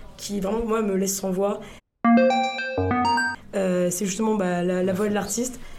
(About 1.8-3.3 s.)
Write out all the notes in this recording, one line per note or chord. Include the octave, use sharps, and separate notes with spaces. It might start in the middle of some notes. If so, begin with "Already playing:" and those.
A#3
C5
G5
G5
C5
F#2
B3
A#5
G6